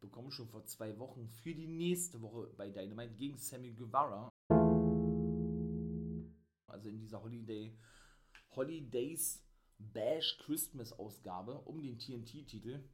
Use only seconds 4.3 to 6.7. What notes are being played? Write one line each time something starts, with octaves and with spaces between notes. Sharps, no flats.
D#2 E3 A3 F4 G#4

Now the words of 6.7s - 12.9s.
also in dieser Holiday, Holidays Bash Christmas Ausgabe um den TNT-Titel.